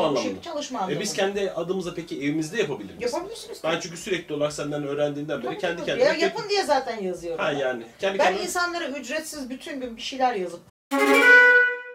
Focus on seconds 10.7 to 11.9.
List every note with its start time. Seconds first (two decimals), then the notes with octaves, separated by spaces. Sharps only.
10.91 C#4
10.99 G#4
11.06 C#4
11.14 A#4
11.21 B4